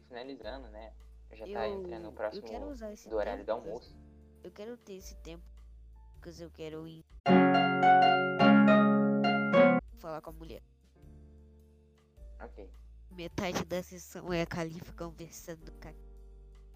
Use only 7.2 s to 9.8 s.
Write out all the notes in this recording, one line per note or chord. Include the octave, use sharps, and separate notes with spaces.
C#3 F#3 C#4 F5
F5
F#5
F5
C#3 G#3 C#4 F5
D#5
F5
F3 B3 C#5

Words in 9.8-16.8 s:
falar com a mulher. Ok. Metade da sessão é a Califa conversando com a